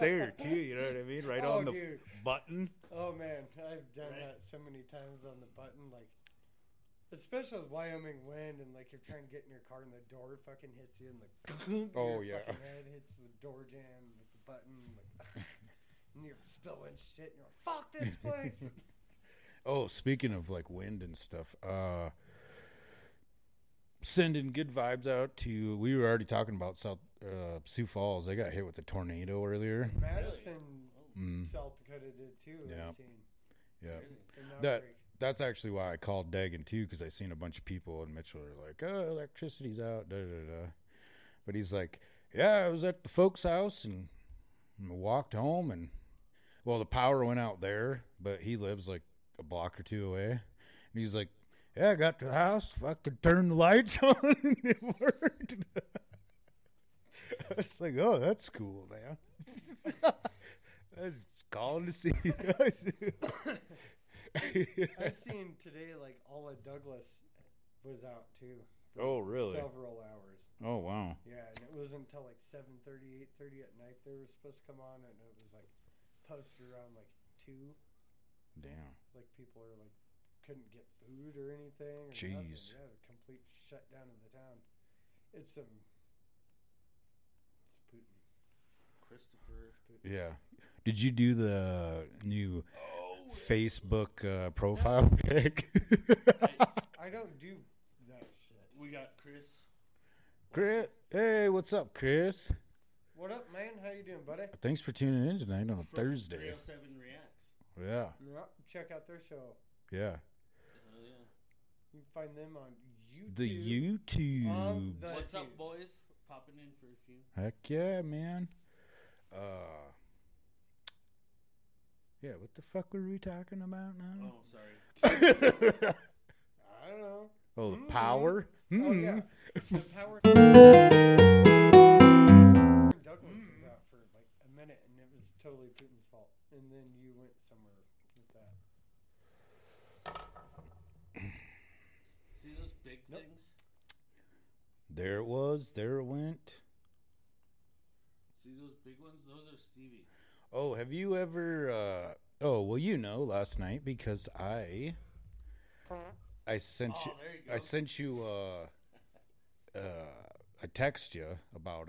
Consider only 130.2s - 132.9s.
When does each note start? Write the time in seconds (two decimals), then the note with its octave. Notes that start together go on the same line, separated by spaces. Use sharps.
130.24 A3
130.35 D#3 A#3
130.54 B3
130.64 D#3
130.73 F4
130.90 D#3 A#4
131.18 F#2 A#4
131.45 E3 G#4
131.73 E3 F#4
132.00 E3 C4
132.27 G2
132.55 E2